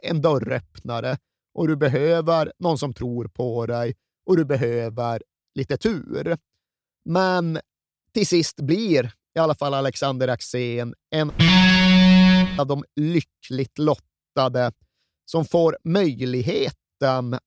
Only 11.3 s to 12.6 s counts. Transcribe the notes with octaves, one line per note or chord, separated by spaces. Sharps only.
E3
F#3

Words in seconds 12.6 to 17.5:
av de lyckligt lottade som får möjligheten